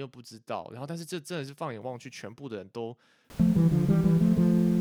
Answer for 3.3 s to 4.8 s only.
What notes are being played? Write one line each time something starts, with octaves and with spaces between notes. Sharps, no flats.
F3 A3
E3 G3
D3 F3
E3 G3
E3 G3
F3 A3
F3 A3